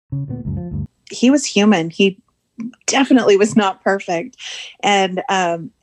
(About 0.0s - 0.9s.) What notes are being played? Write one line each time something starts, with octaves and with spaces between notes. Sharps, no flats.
C#3
D2 A#2 B3
C#2 F#2
F3
D2 G2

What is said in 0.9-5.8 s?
he was human. He definitely was not perfect. And, um,